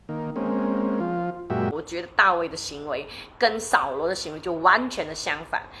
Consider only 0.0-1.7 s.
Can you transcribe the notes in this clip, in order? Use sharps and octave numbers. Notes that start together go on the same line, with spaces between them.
D#3 A#3
G#3 A#3 C4 C#4
F3 F4
F#2 A#2 G#3 F#4 G4 E5